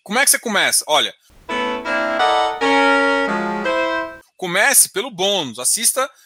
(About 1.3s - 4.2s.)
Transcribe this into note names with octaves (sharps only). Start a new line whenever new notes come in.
A3 B3 C#4 E4 A4 B4
A#3 C4 D4 E4
E4 A4 A#4 D5 D#5 F#5
C#4 A#4
F3 F#3 G#3
E4 C5